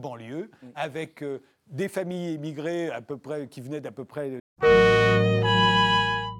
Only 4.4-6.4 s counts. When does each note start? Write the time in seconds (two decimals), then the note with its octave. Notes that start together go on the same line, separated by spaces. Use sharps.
4.63 A1 F#3 F#4 A#4 D#5
5.44 G#5 B5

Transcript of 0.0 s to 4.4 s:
banlieue, avec euh, des familles émigrées à peu près, qui venaient d'à peu près de